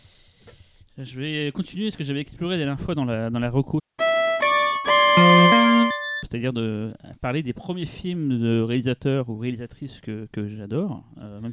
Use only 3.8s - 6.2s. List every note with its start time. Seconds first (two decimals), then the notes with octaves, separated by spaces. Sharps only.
3.99 E5
4.42 D5 C#6
4.86 D5 C6 G#6
5.17 F3
5.52 A#3
5.90 A6